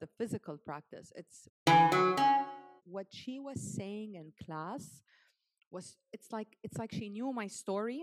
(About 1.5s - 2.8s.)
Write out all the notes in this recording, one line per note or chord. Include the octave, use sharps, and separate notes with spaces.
E3
F#3
C#4